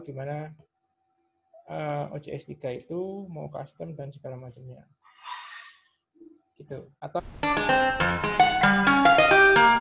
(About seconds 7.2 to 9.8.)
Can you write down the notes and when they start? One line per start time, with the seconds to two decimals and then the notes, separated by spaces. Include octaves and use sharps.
7.43 D4
7.57 G#3
7.69 C4
8.00 F2
8.23 G#3
8.39 F#5
8.63 G3
8.87 C#4
9.05 F5
9.18 D#5
9.31 G4
9.56 A#3